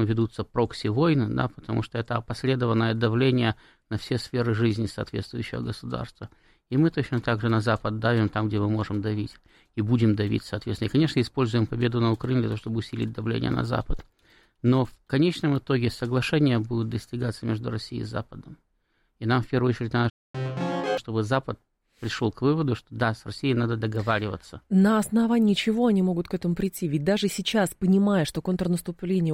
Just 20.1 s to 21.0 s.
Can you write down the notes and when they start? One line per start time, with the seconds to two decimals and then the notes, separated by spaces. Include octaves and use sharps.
20.34 C3
20.57 F3 C#4
20.84 G#4 C5 F#5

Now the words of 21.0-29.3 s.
чтобы Запад пришел к выводу, что да, с Россией надо договариваться. На основании чего они могут к этому прийти? Ведь даже сейчас, понимая, что контрнаступление